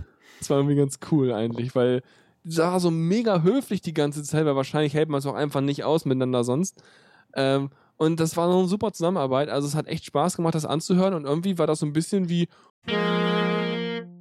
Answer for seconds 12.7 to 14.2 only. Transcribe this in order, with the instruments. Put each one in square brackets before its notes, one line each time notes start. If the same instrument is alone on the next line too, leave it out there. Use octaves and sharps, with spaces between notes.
[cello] F3 [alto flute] G#3 [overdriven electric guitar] A#3